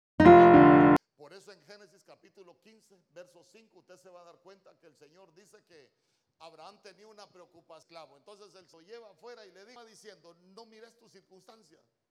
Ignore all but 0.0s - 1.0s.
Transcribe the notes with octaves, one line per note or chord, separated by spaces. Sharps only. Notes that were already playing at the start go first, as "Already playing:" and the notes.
D#4
F1 F4
D3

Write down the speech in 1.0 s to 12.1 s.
Por eso en Génesis capítulo 15, verso 5, usted se va a dar cuenta que el Señor dice que Abraham tenía una preocupación esclavo. Entonces él se lleva afuera y le dice diciendo, no mires tu circunstancia,